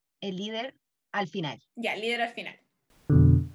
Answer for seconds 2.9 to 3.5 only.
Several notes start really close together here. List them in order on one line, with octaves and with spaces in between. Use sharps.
D3 B2 F2